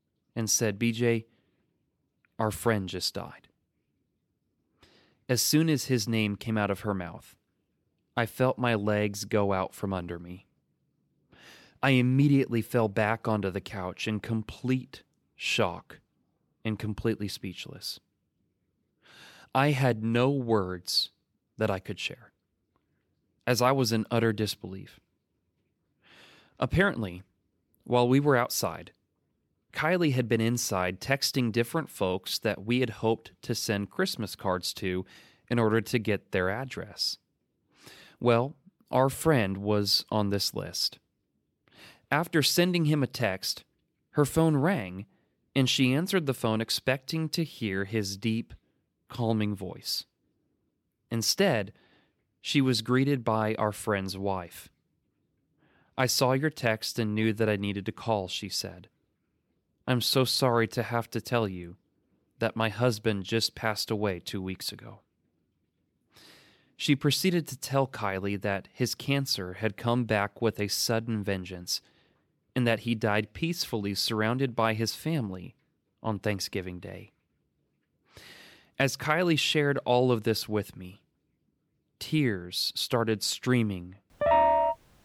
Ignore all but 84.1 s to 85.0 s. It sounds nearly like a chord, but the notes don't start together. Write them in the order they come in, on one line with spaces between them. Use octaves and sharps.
D5 E5 A#5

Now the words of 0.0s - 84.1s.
and said, BJ, our friend just died. As soon as his name came out of her mouth, I felt my legs go out from under me. I immediately fell back onto the couch in complete shock and completely speechless. I had no words that I could share, as I was in utter disbelief. Apparently, while we were outside, Kylie had been inside texting different folks that we had hoped to send Christmas cards to in order to get their address. Well, our friend was on this list. After sending him a text, her phone rang and she answered the phone expecting to hear his deep, calming voice. Instead, she was greeted by our friend's wife. I saw your text and knew that I needed to call, she said. I'm so sorry to have to tell you that my husband just passed away two weeks ago. She proceeded to tell Kylie that his cancer had come back with a sudden vengeance and that he died peacefully surrounded by his family on Thanksgiving Day. As Kylie shared all of this with me, tears started streaming